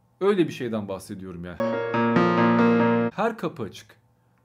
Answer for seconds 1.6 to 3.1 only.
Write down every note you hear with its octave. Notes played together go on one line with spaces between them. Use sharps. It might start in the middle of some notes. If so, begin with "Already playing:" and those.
Already playing: A#2 C#5
A#3
A#2
F3
A#2
A#3
A#2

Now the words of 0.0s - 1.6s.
Öyle bir şeyden bahsediyorum yani.